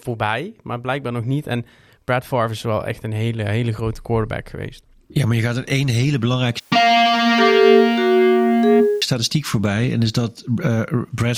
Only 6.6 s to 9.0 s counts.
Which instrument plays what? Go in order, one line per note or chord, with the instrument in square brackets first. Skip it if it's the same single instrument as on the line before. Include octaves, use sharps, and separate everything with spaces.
[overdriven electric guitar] A#3 F5
[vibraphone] G4 A4
F#4
G#4